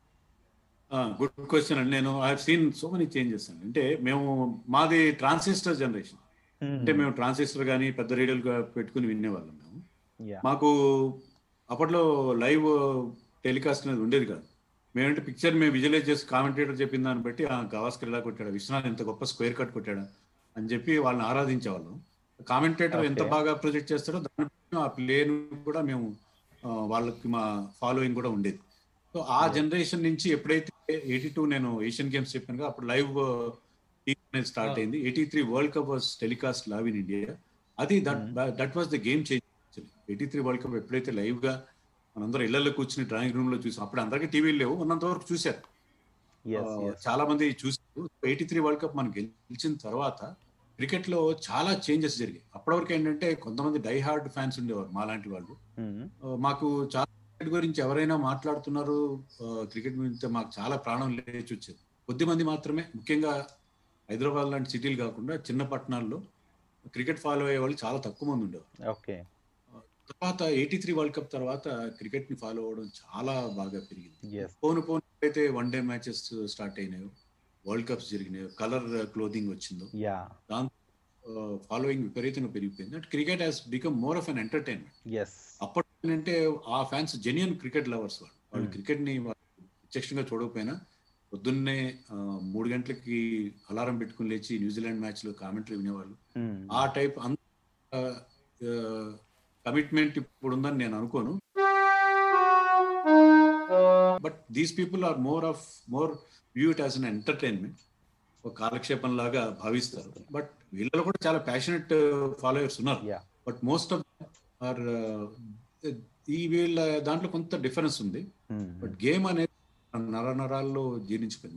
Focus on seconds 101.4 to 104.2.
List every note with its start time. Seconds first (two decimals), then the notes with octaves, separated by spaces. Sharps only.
101.57 G4
102.32 F#4
103.05 D#4
103.69 F#3